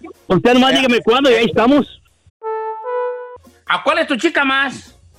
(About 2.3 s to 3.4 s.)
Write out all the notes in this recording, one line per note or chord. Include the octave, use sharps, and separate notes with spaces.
A4
B4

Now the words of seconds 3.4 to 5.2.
¿A cuál es tu chica más?